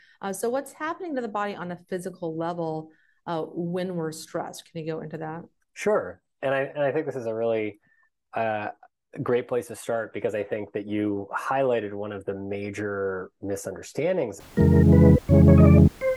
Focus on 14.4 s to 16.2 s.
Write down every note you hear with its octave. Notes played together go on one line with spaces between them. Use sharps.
F2 C#3 E3 G#3 A#4
B4
F2 C#3 E3 G#3 C#5
C#5
D#5
D5
C5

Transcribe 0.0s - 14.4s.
Uh, so, what's happening to the body on a physical level uh, when we're stressed? Can you go into that? Sure. And I and I think this is a really uh, great place to start because I think that you highlighted one of the major misunderstandings